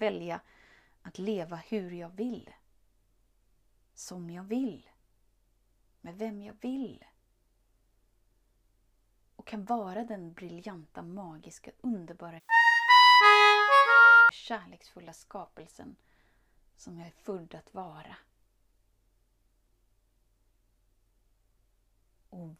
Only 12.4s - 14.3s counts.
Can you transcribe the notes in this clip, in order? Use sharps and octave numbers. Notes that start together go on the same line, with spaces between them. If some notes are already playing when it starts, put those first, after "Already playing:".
A#5
B5
G#4
C#5
A#4